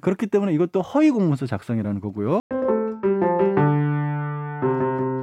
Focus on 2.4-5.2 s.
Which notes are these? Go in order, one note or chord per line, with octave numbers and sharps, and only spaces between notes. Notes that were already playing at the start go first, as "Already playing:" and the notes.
C4
C4
A3
G3
F3
G3
D3
C3
C3
C3